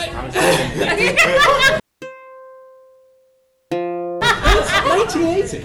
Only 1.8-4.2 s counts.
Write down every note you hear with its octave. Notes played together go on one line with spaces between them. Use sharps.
C5
F3